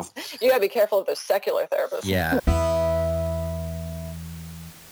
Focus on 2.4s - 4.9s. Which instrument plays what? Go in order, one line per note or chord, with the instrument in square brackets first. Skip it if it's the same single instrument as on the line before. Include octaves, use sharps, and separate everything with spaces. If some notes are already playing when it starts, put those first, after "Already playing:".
[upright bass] E2 [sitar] B3 E4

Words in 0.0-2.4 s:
therapists. You got to be careful of those secular therapists. Yeah.